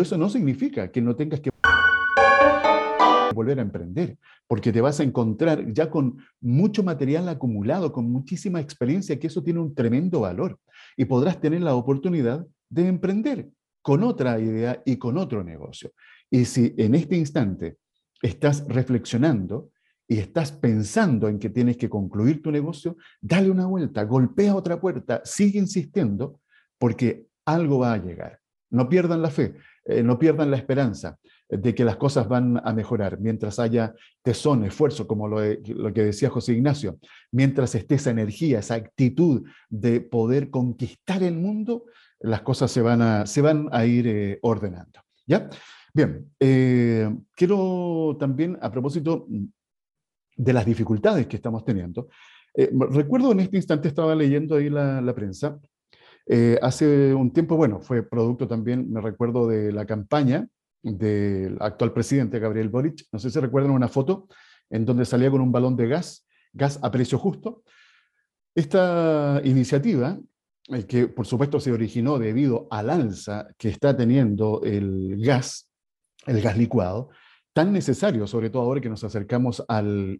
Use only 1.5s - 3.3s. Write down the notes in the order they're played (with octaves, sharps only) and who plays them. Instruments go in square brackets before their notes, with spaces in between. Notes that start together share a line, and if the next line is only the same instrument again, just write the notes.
[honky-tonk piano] C#6 F#6
C#5 G5
D4
[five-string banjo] A4 D#5
B3 G4 B5